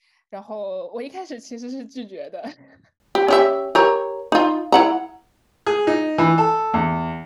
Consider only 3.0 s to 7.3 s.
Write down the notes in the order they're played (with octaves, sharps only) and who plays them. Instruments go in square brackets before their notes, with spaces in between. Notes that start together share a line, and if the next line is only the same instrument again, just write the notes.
[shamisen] G4
C#4 G4 E5
G4 A#4 C#5
D#4 F4
E4 F#5 A#5
[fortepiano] G#4
D#4
E3
A4
E2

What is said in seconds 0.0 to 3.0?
然后我一开始其实是拒绝的，